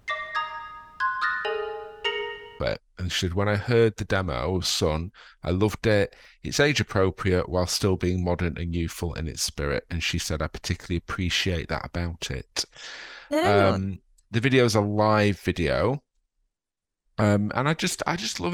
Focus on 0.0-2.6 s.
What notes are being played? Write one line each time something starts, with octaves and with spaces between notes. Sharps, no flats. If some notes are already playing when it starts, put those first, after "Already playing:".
D#5 D6 A#6 C7
A#5 D#6 G#6
C6 F#6 G#6
D#6 F6 F#6 A6 A#6
G#4 A4 D#5 G#5
G#4 A#4 A#5 A#6 C#7 F#7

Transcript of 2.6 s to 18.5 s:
it." And she said, "When I heard the demo of Sun, I loved it. It's age appropriate while still being modern and youthful in its spirit." And she said, "I particularly appreciate that about it." Um, the video is a live video, um, and I just I just love